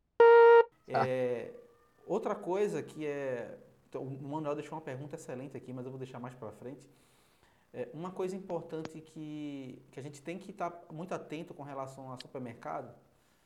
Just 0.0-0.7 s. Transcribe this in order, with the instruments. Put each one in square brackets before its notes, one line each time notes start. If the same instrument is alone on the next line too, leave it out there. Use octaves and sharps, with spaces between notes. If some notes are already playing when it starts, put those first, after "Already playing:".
[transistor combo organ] A#4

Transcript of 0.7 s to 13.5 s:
ah. é, outra coisa que é. O Manuel deixou uma pergunta excelente aqui, mas eu vou deixar mais para frente é, uma coisa importante que, que a gente tem que estar tá muito atento com relação ao supermercado